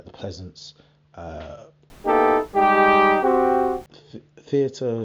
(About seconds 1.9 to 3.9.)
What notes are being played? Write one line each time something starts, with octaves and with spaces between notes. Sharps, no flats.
A#3 B3 D#4 E4 G4 A4
G3 G#3 D#4 G4
C4 F#4 G4